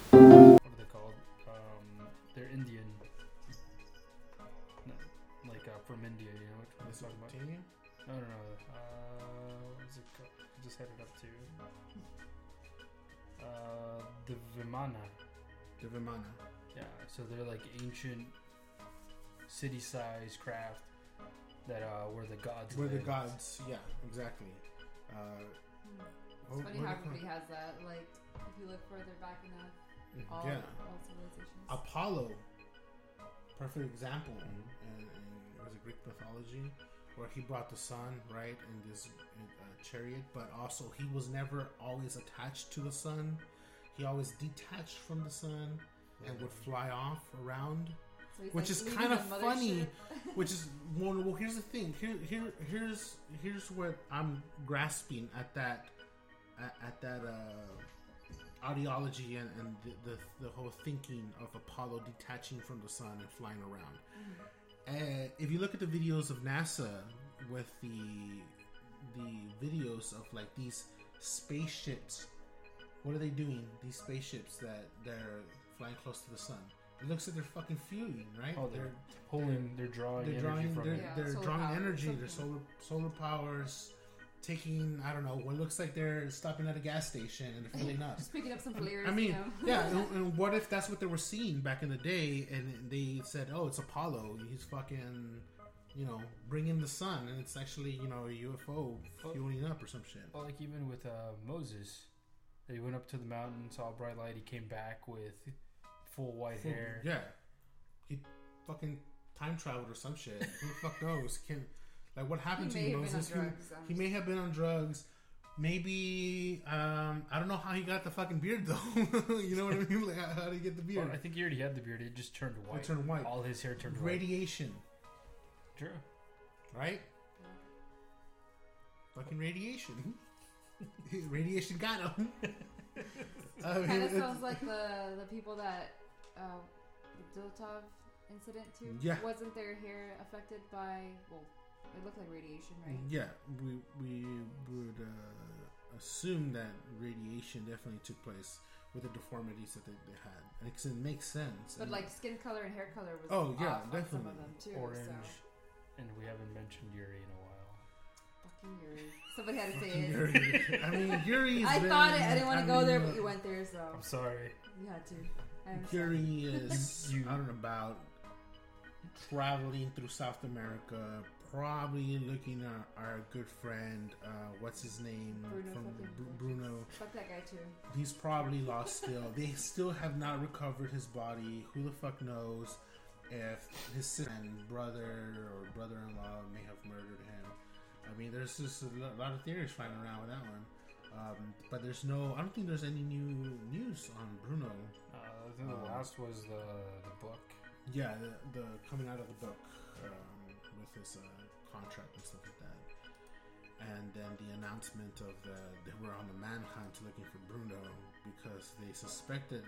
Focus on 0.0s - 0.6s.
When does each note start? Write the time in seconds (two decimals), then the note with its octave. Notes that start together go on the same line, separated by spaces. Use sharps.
0.13 C3 G4
0.31 C3 F4